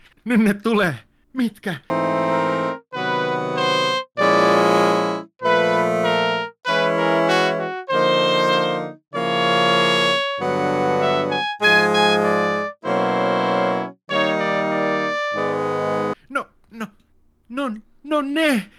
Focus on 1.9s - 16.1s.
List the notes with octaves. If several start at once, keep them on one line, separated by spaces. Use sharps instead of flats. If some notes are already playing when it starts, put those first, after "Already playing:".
Already playing: G#2 E3 A3 C4 D#4
A#4
C3 D#3 F#3 B3 B4
C5
A#2 F3 G#3 C#4 E4 D5
A#2 F3 A3 B4
A#4
E3 G#3 C#4 E4 B4
A#4
F#4
F#4
D3 F3 A#3 D#4 C5
C#3 F3 A#3 C#4 E4 C#5
G2 D3 F#3 B3
E5
G#5
G#2 F3 G#3 G#5
G#5
D5
B2 F#3 A#3 C#4 E4 C5
D#3 G3 A#3 D#4 C#5
D5
D5
G#2 D#3 G#3 B3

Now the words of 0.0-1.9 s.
Nyt ne tulee! Mitkä?